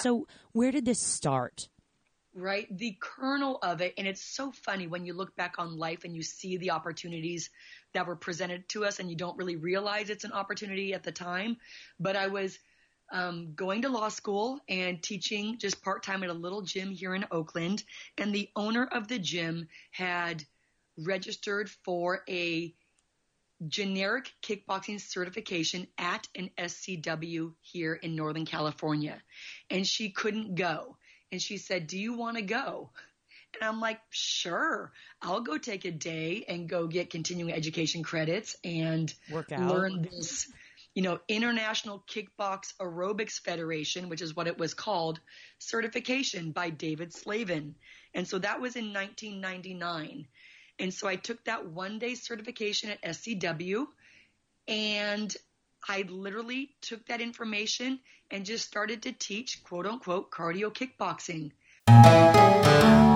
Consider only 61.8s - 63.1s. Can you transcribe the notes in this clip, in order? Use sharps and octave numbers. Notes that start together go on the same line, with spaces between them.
A#2
E3 E4
G3 G#4
D3 F3
D2